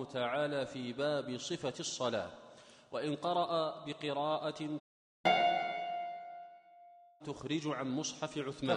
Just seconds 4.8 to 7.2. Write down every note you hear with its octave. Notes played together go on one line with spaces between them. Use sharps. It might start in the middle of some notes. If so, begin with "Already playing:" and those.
F5 F#5